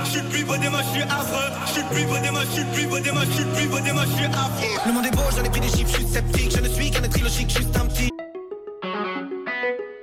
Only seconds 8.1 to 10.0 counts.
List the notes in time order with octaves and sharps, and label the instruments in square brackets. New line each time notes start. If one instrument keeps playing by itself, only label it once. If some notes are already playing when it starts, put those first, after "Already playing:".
Already playing: [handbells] E4
E5
F#4
G#4
G#4
[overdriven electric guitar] F#3 [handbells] F#4
[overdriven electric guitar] G#3
[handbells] F#4
[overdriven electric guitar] F#3
[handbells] C#4
F#4
[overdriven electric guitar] B3 [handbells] E5
[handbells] B4
G#4